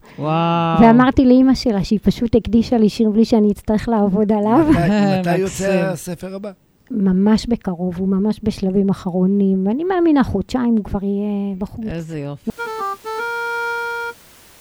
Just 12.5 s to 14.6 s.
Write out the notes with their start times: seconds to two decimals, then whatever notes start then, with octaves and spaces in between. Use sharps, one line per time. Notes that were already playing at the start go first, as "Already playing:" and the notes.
12.58 A#4
12.66 A4
12.79 G4
13.05 A4
13.18 A#4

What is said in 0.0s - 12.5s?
וואו. ואמרתי לאימא שלה שהיא פשוט הקדישה לי שיר בלי שאני אצטרך לעבוד עליו. מתי- יוצא. הספר הבא? ממש בקרוב, הוא ממש בשלבים אחרונים. אני מאמינה חוצ'יים הוא כבר יהיה בחוץ, איזה יופי.